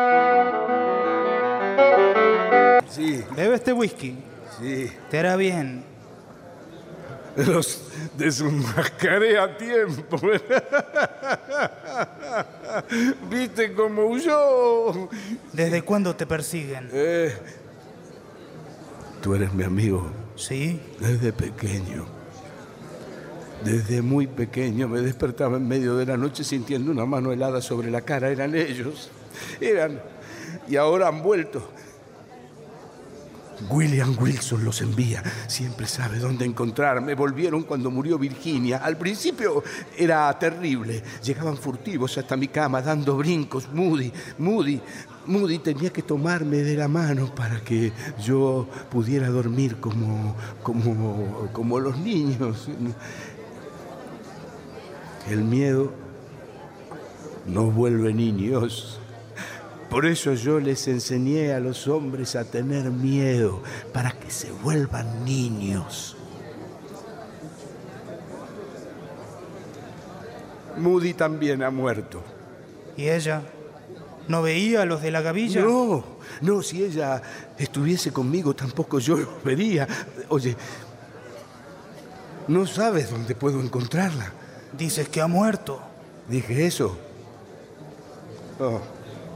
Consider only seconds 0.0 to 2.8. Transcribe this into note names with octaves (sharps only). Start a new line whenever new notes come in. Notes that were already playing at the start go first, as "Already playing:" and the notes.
Already playing: B3
E3 A3
F#2
E3 A3
A2 B3
F#3 A3
A2
F#3 A3
B2
G3
B2 C#4
B3
G3
G2 A3
F#3 A3
G2 B3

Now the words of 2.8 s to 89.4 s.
Sí. Bebe este whisky. Sí. Te hará bien. Los desenmascaré a tiempo. ¿Viste cómo huyó? ¿Desde cuándo te persiguen? Eh, tú eres mi amigo. Sí. Desde pequeño. Desde muy pequeño me despertaba en medio de la noche sintiendo una mano helada sobre la cara. Eran ellos. Eran. Y ahora han vuelto. William Wilson los envía. Siempre sabe dónde encontrarme. Volvieron cuando murió Virginia. Al principio era terrible. Llegaban furtivos hasta mi cama dando brincos. Moody, Moody, Moody tenía que tomarme de la mano para que yo pudiera dormir como, como, como los niños. El miedo no vuelve niños. Por eso yo les enseñé a los hombres a tener miedo, para que se vuelvan niños. Moody también ha muerto. ¿Y ella? ¿No veía a los de la gavilla? No, no, si ella estuviese conmigo tampoco yo lo vería. Oye, ¿no sabes dónde puedo encontrarla? Dices que ha muerto. ¿Dije eso? Oh,